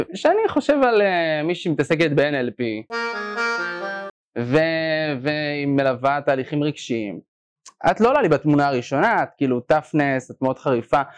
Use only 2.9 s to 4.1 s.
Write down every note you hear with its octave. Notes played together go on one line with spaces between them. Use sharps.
A#3
G#3
A#3
F3
G3